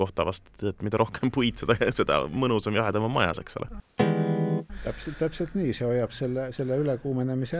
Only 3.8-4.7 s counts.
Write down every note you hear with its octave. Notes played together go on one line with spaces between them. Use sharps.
D#3 E3 G3 G#3 B3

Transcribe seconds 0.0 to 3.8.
kohta vast, et mida rohkem puid, seda seda mõnusam, jahedam on majas, eks ole.